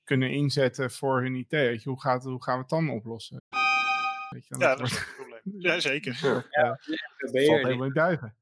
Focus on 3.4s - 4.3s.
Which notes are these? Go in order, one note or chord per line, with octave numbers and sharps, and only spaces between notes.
G5 D#6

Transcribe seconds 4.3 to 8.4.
Weet je? Ja, dat, is een probleem. Ja, zeker. Ja, ja. ja. valt helemaal in duigen.